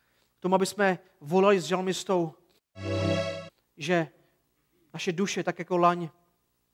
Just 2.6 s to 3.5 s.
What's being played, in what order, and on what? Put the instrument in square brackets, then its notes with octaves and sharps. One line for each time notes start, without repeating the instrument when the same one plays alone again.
[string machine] G2 E3 C#5 E5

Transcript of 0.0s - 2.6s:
K tomu, aby jsme volali s žalmistou,